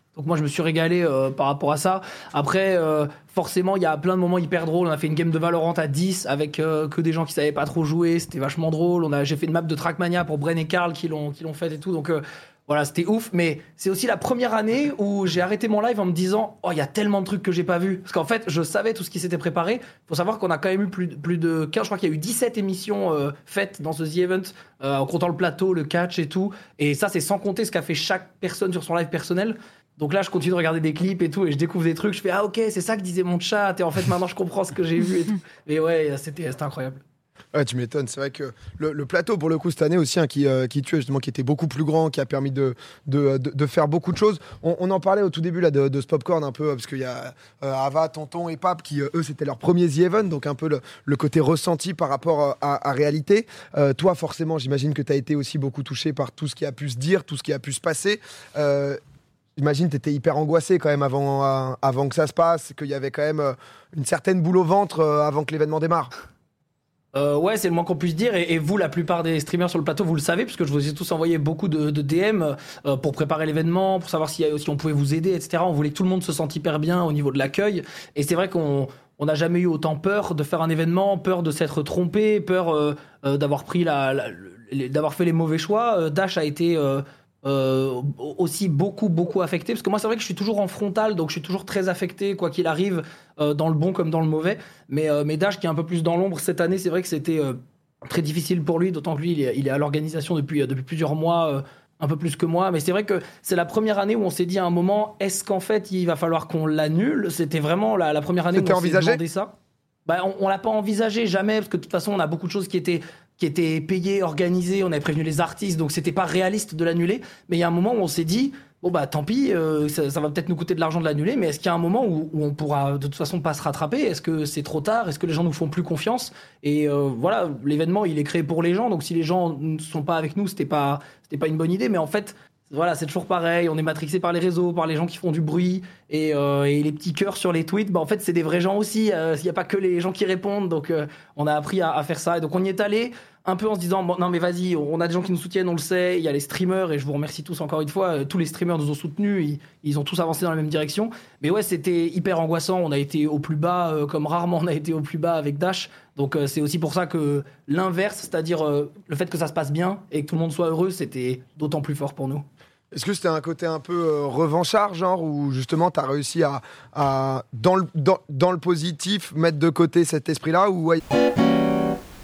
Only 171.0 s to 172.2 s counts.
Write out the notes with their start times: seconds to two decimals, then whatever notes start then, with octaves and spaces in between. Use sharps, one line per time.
171.11 A#3 B3 C#4 F4 D5 G#5
171.36 E3 G3 A#3 C#4 F#4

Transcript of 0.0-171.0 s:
Donc moi, je me suis régalé euh, par rapport à ça. Après, euh, forcément, il y a plein de moments hyper drôles. On a fait une game de Valorant à 10 avec euh, que des gens qui savaient pas trop jouer. C'était vachement drôle. On a, j'ai fait une map de Trackmania pour Bren et Karl qui l'ont, qui l'ont fait et tout. Donc euh, voilà, c'était ouf. Mais c'est aussi la première année où j'ai arrêté mon live en me disant, oh, il y a tellement de trucs que j'ai pas vu. Parce qu'en fait, je savais tout ce qui s'était préparé. Faut savoir qu'on a quand même eu plus, plus de 15, je crois qu'il y a eu 17 émissions euh, faites dans ce The Event, euh, en comptant le plateau, le catch et tout. Et ça, c'est sans compter ce qu'a fait chaque personne sur son live personnel. Donc là, je continue de regarder des clips et tout, et je découvre des trucs. Je fais ah ok, c'est ça que disait mon chat. Et en fait, maintenant, je comprends ce que j'ai vu et tout. Mais ouais, c'était incroyable. Ouais, tu m'étonnes. C'est vrai que le, le plateau, pour le coup, cette année aussi, hein, qui, euh, qui tuait, justement, qui était beaucoup plus grand, qui a permis de, de, de- de faire beaucoup de choses. On, on en parlait au tout début là, de, de ce popcorn, un peu, parce qu'il y a euh, Ava, Tonton et Pape, qui, euh, eux, c'était leur premier The Event, donc un peu le, le côté ressenti par rapport euh, à, à réalité. Euh, toi, forcément, j'imagine que tu as été aussi beaucoup touché par tout ce qui a pu se dire, tout ce qui a pu se passer. J'imagine tu étais hyper angoissé quand même avant, euh, avant que ça se passe, qu'il y avait quand même euh, une certaine boule au ventre euh, avant que l'événement démarre. Ouais, c'est le moins qu'on puisse dire. Et, vous, la plupart des streamers sur le plateau, vous le savez, puisque je vous ai tous envoyé beaucoup de, DM pour préparer l'événement, pour savoir si, on pouvait vous aider, etc. On voulait que tout le monde se sente hyper bien au niveau de l'accueil. Et c'est vrai qu'on on n'a jamais eu autant peur de faire un événement, peur de s'être trompé, peur d'avoir pris la, d'avoir fait les mauvais choix. Dash a été euh, aussi beaucoup beaucoup affecté parce que moi c'est vrai que je suis toujours en frontal donc je suis toujours très affecté quoi qu'il arrive euh, dans le bon comme dans le mauvais. Mais euh, mais Dash qui est un peu plus dans l'ombre cette année c'est vrai que c'était euh, très difficile pour lui d'autant que lui il est, il est à l'organisation depuis depuis plusieurs mois un peu plus que moi. Mais c'est vrai que c'est la première année où on s'est dit à un moment est-ce qu'en fait il va falloir qu'on l'annule? C'était vraiment la, la première année où on s'est demandé ça. Bah, on, on l'a pas envisagé jamais parce que de toute façon on a beaucoup de choses qui étaient qui étaient payées, organisées, on avait prévenu les artistes, donc c'était pas réaliste de l'annuler. Mais il y a un moment où on s'est dit, bon bah tant pis, euh, ça, ça va peut-être nous coûter de l'argent de l'annuler, mais est-ce qu'il y a un moment où, où on pourra de toute façon pas se rattraper? Est-ce que c'est trop tard? Est-ce que les gens nous font plus confiance? Et euh, voilà, l'événement il est créé pour les gens, donc si les gens ne sont pas avec nous, c'était pas c'était pas une bonne idée. Mais en fait, voilà, c'est toujours pareil. On est matrixé par les réseaux, par les gens qui font du bruit et, euh, et les petits cœurs sur les tweets. Bah, en fait, c'est des vrais gens aussi. Euh, Il n'y a pas que les gens qui répondent. Donc, euh, on a appris à, à faire ça. Et donc, on y est allé un peu en se disant bon, non, mais vas-y, on a des gens qui nous soutiennent, on le sait. Il y a les streamers et je vous remercie tous encore une fois. Euh, Tous les streamers nous ont soutenus. Ils, ils ont tous avancé dans la même direction. Mais ouais, c'était hyper angoissant. On a été au plus bas, euh, comme rarement on a été au plus bas avec Dash. Donc, euh, c'est aussi pour ça que l'inverse, c'est-à-dire le fait que ça se passe bien et que tout le monde soit heureux, c'était d'autant plus fort pour nous. Est-ce que c'était un côté un peu euh, revanchard, genre, où justement tu as réussi à, à dans, le, dans, dans le positif, mettre de côté cet esprit-là, ou ouais, il